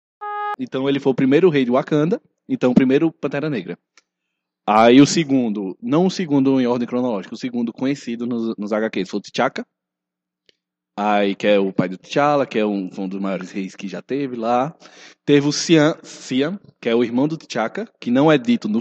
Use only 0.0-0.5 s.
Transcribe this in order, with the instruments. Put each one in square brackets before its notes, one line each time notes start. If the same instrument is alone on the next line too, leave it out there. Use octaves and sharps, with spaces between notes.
[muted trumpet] G#4